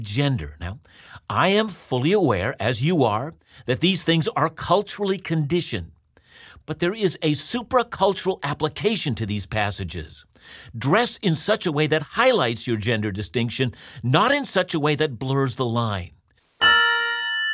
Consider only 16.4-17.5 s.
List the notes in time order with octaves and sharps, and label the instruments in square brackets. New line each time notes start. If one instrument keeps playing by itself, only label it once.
[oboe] A#4 [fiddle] A#5 [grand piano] E6 F6 [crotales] A6 A#6 F#7